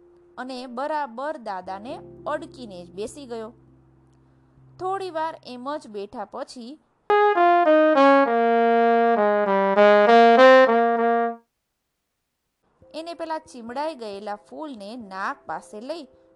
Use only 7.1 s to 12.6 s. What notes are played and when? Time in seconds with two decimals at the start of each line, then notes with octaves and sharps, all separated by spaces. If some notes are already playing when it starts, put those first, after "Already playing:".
Already playing: G#4
7.35 F4
7.65 D#4
7.95 C#4
8.26 A#3
9.16 G#3
9.46 G3
9.76 G#3
10.07 A#3
10.37 C4
10.67 A#3
10.97 A#3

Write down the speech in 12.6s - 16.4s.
એને પેલા ચીમડાઈ ગયેલા ફૂલને નાક પાસે લઈ